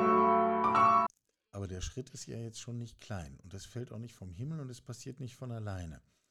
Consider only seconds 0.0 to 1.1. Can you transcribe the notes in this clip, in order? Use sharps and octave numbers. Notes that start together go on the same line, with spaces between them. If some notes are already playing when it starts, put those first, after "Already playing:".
Already playing: G2 F#3 A3 C#6 E6
D6
C#6 E6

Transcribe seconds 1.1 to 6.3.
Aber der Schritt ist ja jetzt schon nicht klein. Und das fällt auch nicht vom Himmel und es passiert nicht von alleine.